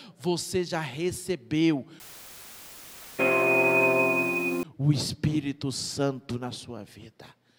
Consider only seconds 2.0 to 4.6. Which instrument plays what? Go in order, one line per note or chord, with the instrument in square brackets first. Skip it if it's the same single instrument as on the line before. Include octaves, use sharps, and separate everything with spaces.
[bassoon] C3 [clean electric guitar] F3 C4 C#4 [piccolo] D#7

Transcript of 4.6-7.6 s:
o Espírito Santo na sua vida.